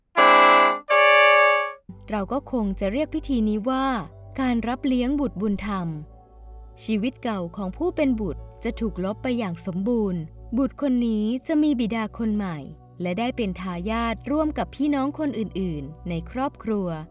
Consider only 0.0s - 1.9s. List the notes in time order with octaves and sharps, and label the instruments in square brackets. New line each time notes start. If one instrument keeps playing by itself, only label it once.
[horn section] G#3 C4 D4 E4
G#4 C#5 D5